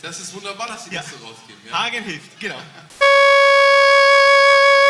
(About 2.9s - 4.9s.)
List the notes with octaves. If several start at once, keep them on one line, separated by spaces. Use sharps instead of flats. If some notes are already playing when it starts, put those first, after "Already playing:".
C#5